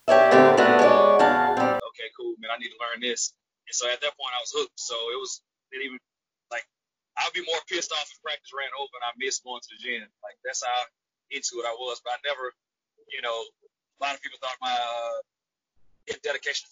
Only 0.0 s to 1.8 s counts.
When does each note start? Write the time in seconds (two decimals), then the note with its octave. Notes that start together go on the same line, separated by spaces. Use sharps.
0.08 G4 C#5 D5 E5
0.31 B2 D3 A3 C4 G4 A#4
0.57 A3 B3 D4 F#4
0.79 G#3 B3 C#5 D5
1.19 E2 C#3 F#4 F5 A5
1.57 G3 C4